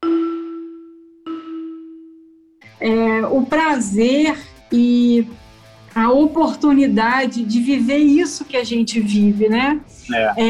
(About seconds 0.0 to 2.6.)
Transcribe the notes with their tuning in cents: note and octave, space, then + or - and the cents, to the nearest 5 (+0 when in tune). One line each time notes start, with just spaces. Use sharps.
E4 +10
E4 -30